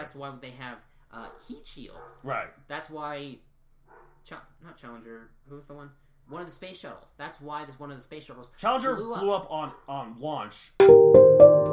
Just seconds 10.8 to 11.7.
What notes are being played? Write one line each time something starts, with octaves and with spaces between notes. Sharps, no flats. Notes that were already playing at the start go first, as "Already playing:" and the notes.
Already playing: G4
A#4
C5
D5